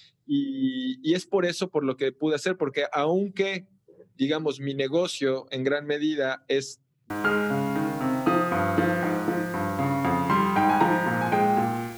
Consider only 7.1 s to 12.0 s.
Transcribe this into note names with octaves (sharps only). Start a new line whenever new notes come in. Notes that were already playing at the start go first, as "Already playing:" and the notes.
Already playing: G#2
G#3 F6
C#3
D#3
C3
F3 D#6
G2
F3
G#2
F3
G2
C#3
F2
G3 C6
G#2 G5
G#5
F3 A#5
A#2
G#5
G#3 G5
A#2